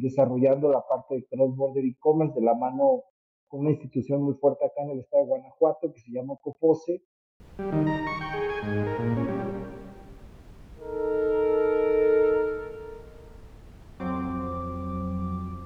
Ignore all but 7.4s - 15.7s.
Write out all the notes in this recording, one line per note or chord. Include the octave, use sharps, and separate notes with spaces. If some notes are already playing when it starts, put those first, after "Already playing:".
G3
D#3
A#5
C#6
G5
G#4
G#5
G#2
A#4
A#2
C#4
G3
D#4 A4 A#4
F2 F#3 C4 D6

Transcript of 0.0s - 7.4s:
desarrollando la parte de cross-border e-commerce de la mano con una institución muy fuerte acá en el estado de Guanajuato que se llama COFOSE,